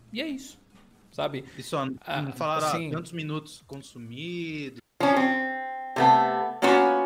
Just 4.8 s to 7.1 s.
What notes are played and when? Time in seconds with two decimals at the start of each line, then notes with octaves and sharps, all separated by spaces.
5.00 F3 C#4
5.16 C4
5.96 C3 A3 B3
6.62 A#3 B3 C#4 F4 F#4